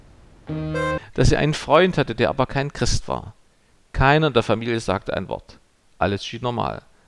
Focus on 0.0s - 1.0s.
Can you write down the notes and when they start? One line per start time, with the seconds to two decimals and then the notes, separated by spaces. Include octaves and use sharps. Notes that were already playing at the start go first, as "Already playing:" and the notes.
0.49 D#2 D#3
0.74 B4 C5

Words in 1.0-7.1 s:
dass sie einen Freund hatte, der aber kein Christ war. Keiner in der Familie sagte ein Wort. Alles schien normal.